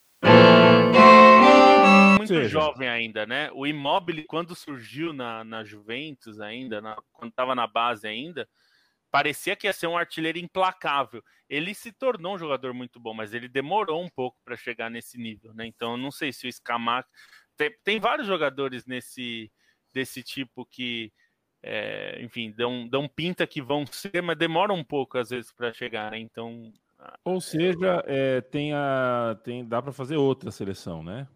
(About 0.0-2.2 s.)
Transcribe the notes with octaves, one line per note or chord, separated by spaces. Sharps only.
A#2 E3 F3 A3
A3 F#4 C5
C4 D4 G4
G3 C#5 E6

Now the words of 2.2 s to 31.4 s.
muito seja... jovem ainda, né? O Immobile, quando surgiu na, na Juventus ainda, na, quando estava na base ainda, parecia que ia ser um artilheiro implacável. Ele se tornou um jogador muito bom, mas ele demorou um pouco para chegar nesse nível, né? Então, eu não sei se o Scamac... Tem, tem vários jogadores nesse desse tipo que, é, enfim, dão, dão pinta que vão ser, mas demoram um pouco às vezes para chegar, né? Então, ou seja, é, tem a, tem, dá para fazer outra seleção, né?